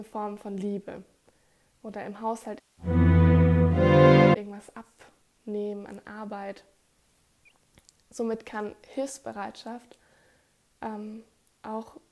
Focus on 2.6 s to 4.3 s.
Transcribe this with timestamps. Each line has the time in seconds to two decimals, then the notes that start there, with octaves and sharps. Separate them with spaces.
2.83 F2 E3 B3
3.72 D3 G3 B3 F4 C5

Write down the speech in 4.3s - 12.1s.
irgendwas abnehmen an Arbeit Somit kann Hilfsbereitschaft ähm, auch